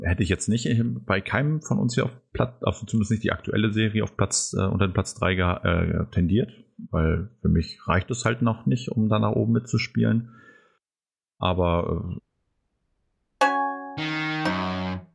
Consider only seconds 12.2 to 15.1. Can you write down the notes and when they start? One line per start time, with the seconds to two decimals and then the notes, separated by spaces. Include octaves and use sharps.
13.41 C#4 F#4 G#5
13.98 D#3
14.45 F#2 D#4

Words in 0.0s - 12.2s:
hätte ich jetzt nicht bei keinem von uns hier auf Platz, auf zumindest nicht die aktuelle Serie auf Platz äh, unter den Platz 3 äh, tendiert, weil für mich reicht es halt noch nicht, um da nach oben mitzuspielen. Aber